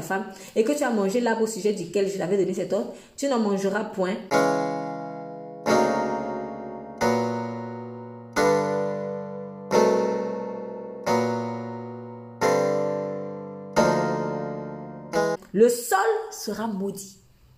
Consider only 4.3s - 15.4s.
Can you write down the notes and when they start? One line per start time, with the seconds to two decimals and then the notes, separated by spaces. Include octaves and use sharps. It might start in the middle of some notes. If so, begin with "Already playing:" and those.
4.31 C#3 E3 G#3 C#4
5.66 D2 C#3 F#3 A#3 D#4
7.01 A#2 F#3 B3
8.36 G2 D3 G3 B3 D4
9.71 C2 B2 F#3 A3
11.07 A#2 F#3 B3
12.42 G2 D3 G3 C4
13.77 D2 D3 F3 A#3 D#4
15.13 E3 G#3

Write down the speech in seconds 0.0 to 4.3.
femme et que tu as mangé l'arbre au sujet duquel je t'avais donné cet ordre, tu n'en mangeras point.